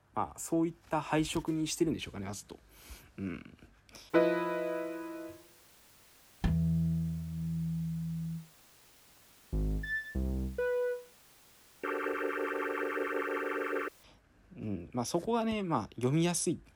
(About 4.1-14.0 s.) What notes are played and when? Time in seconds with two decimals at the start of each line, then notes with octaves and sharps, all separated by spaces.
4.13 F3 E4 B4 D#5
6.44 E2 E3
9.53 G#1
9.83 A6
10.15 C2
10.58 B4
11.83 D4 F#4 G4 A4 A#4 C5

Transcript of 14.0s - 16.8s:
うん。まあ、そこがね、まあ、読みやすい、